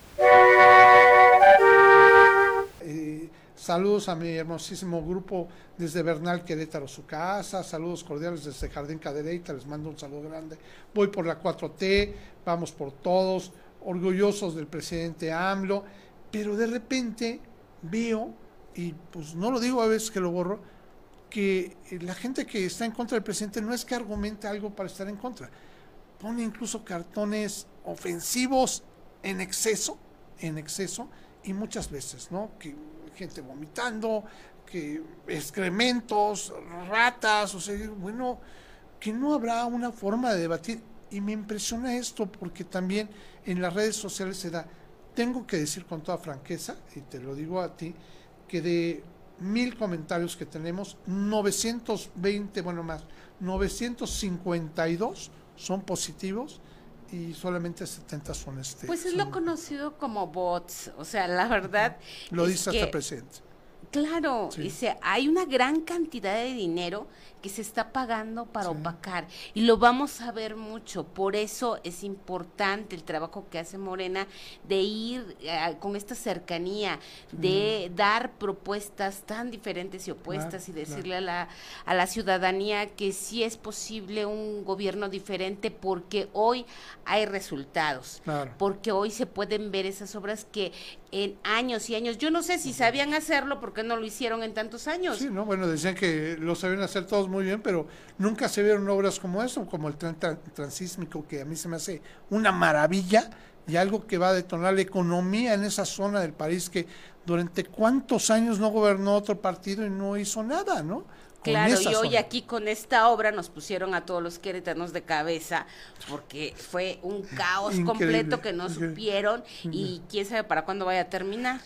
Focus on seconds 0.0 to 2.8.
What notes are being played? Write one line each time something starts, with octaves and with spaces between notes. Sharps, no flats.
F#4 B4 D5 F#5
D5 F#5 G5
G4 A#4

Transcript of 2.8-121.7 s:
eh, saludos a mi hermosísimo grupo desde Bernal Querétaro, su casa. Saludos cordiales desde Jardín Cadereyta. Les mando un saludo grande. Voy por la 4T, vamos por todos, orgullosos del presidente AMLO. Pero de repente veo, y pues no lo digo a veces que lo borro, que la gente que está en contra del presidente no es que argumente algo para estar en contra. Pone incluso cartones ofensivos en exceso en exceso y muchas veces, ¿no? Que gente vomitando, que excrementos, ratas, o sea, bueno, que no habrá una forma de debatir. Y me impresiona esto porque también en las redes sociales se da, tengo que decir con toda franqueza, y te lo digo a ti, que de mil comentarios que tenemos, 920, bueno más, 952 son positivos y solamente 70 son este. Pues es son- lo conocido como bots, o sea, la verdad. Lo dice hasta presidente. Claro, Sí. dice, hay una gran cantidad de dinero que se está pagando para opacar y lo vamos a ver mucho. Por eso es importante el trabajo que hace Morena de ir eh, con esta cercanía, de dar propuestas tan diferentes y opuestas Claro, y decirle a, la, a la ciudadanía que sí es posible un gobierno diferente porque hoy hay resultados Claro. porque hoy se pueden ver esas obras que en años y años, yo no sé si sabían hacerlo, porque no lo hicieron en tantos años? Sí, no, bueno, decían que lo sabían hacer todos muy bien, pero nunca se vieron obras como eso, como el tren tran- transísmico, que a mí se me hace una maravilla y algo que va a detonar la economía en esa zona del país que durante cuántos años no gobernó otro partido y no hizo nada, ¿no? Con Claro, y hoy aquí con esta obra nos pusieron a todos los queretanos de cabeza porque fue un caos Increíble, completo que no increíble. supieron y quién sabe para cuándo vaya a terminar.